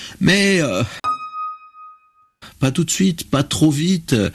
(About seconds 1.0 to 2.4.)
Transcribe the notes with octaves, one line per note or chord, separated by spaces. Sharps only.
D#6